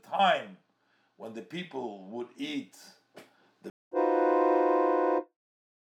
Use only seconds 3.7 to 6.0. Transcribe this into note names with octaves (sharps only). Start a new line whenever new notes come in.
D#4 F4 F#4 B4 C5